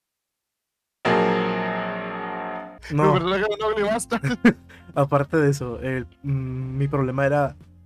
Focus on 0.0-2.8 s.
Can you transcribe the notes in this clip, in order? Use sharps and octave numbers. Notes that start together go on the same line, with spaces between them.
A#1 F3 F#3 A#3 C4 G#4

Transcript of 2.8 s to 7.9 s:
No, le basta. aparte de eso, el- mm, mi problema era